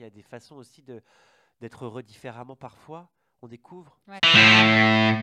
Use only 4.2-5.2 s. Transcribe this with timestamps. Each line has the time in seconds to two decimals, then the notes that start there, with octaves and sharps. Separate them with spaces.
4.24 E3
4.35 A2 F3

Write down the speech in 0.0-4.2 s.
a des façons aussi de d'être heureux différemment parfois. On découvre Ouais.